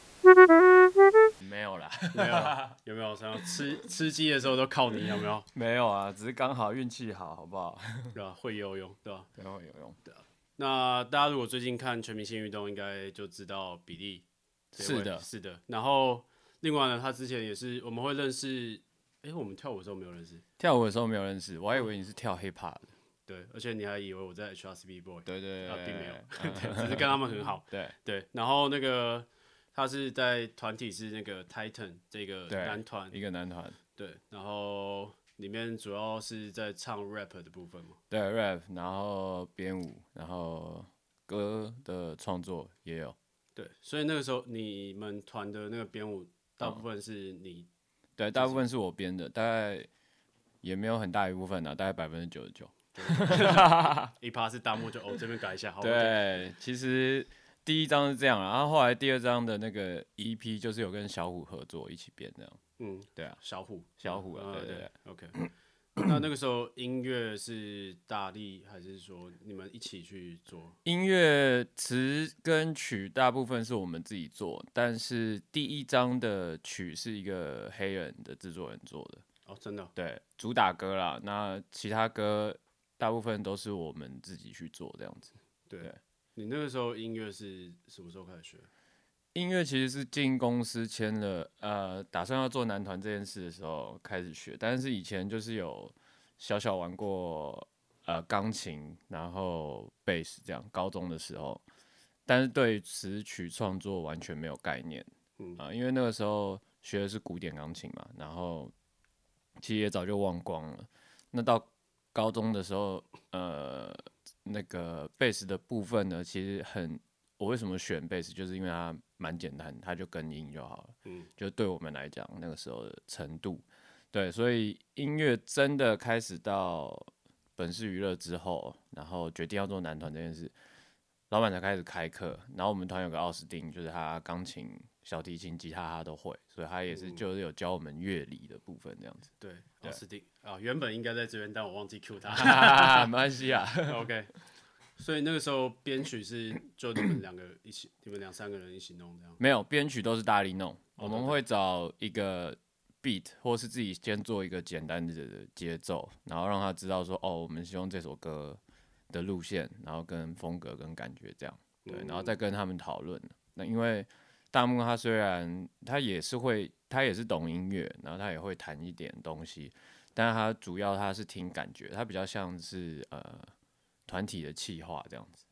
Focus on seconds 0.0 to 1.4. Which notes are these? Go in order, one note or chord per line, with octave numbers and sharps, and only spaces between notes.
F#4
F#4
E4
F#4
G4
A4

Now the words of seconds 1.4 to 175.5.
没有啦，没有，有没有？想要吃吃鸡的时候都靠你，有没有？没有啊，只是刚好运气好，好不好？对吧？会游泳，对吧？对，会游泳。对啊。那大家如果最近看全明星运动，应该就知道比利。是的，是的。然后另外呢，他之前也是我们会认识。哎，我们跳舞的时候没有认识。跳舞的时候没有认识，我还以为你是跳 hip hop 的。对，而且你还以为我在 HRCB Boy，对对并没有，只是跟他们很好。对对，然后那个 他是在团体是那个 Titan 这个男团，一个男团。对，然后里面主要是在唱 rap 的部分嘛。对，rap，然后编舞，然后 歌的创作也有。对，所以那个时候你们团的那个编舞，大部分是你？对，大部分是我编的，大概也没有很大一部分呢，大概百分之九十九。一趴是弹幕就哦，这边改一下好。对，其实 第一张是这样，然后后来第二张的那个 EP 就是有跟小虎合作一起编这样。嗯，对啊，小虎，小虎啊，对对对。OK，那 那个时候音乐是大力还是说你们一起去做？音乐词跟曲大部分是我们自己做，但是第一张的曲是一个黑人的制作人做的。哦，真的？对，主打歌啦，那其他歌。大部分都是我们自己去做这样子。对，对你那个时候音乐是什么时候开始学？音乐其实是进公司签了，呃，打算要做男团这件事的时候开始学。但是以前就是有小小玩过呃钢琴，然后贝斯这样。高中的时候，但是对词曲创作完全没有概念。嗯啊、呃，因为那个时候学的是古典钢琴嘛，然后其实也早就忘光了。那到高中的时候，呃，那个贝斯的部分呢，其实很，我为什么选贝斯，就是因为它蛮简单，它就跟音就好了。嗯，就对我们来讲，那个时候的程度，对，所以音乐真的开始到本市娱乐之后，然后决定要做男团这件事，老板才开始开课，然后我们团有个奥斯汀，就是他钢琴。小提琴、吉他他都会，所以他也是就是有教我们乐理的部分这样子。对，奥斯汀啊，原本应该在这边，但我忘记 Q 他，没关系啊。OK，所以那个时候编曲是就你们两个一起，你们两三个人一起弄这样？没有，编曲都是大力弄。我们会找一个 beat，或是自己先做一个简单的 节奏，然后让他知道说，哦，我们希望这首歌的路线，然后跟风格跟感觉这样。对，然后再跟他们讨论。那因为大木他虽然他也是会，他也是懂音乐，然后他也会弹一点东西，但是他主要他是听感觉，他比较像是呃团体的企划这样子。